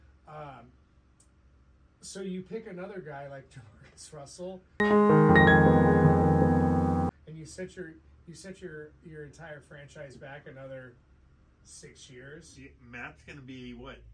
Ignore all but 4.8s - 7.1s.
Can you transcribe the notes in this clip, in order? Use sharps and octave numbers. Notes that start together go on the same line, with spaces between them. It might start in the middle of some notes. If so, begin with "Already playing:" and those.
Already playing: G#3 A#6
G#3
D#3
F2
A#6
D#3 G#6
B3
G#3
F2
D#3
B3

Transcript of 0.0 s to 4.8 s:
Um, so you pick another guy like Jamarcus Russell,